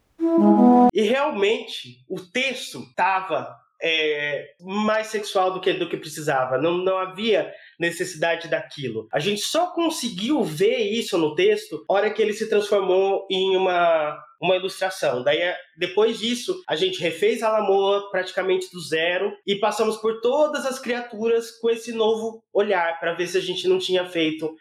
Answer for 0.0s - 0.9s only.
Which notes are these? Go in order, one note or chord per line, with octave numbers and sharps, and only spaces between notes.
E4
G#3
B3